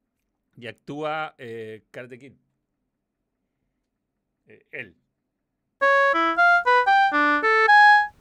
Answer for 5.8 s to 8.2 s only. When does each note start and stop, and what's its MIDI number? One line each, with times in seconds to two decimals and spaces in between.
5.82 6.12 73
6.14 6.32 64
6.38 6.58 77
6.66 6.81 71
6.87 7.08 79
7.13 7.37 62
7.43 7.65 69
7.68 8.02 80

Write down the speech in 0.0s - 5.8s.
y actúa Karate Kid. él.